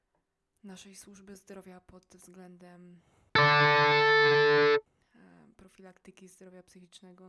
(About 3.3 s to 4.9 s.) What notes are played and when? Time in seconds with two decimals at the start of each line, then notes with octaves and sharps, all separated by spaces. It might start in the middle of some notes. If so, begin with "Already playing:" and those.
3.36 A4 D5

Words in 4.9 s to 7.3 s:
e, profilaktyki zdrowia psychicznego,